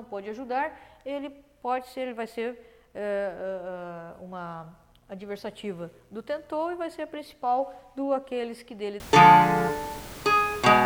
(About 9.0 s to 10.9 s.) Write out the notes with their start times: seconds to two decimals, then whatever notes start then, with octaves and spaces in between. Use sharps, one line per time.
9.13 D3 F3 G#3 A4
10.26 G#4
10.63 B2 G#3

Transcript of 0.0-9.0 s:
pode ajudar, ele pode ser, ele vai ser uh, uma adversativa do tentou e vai ser a principal do aqueles que dele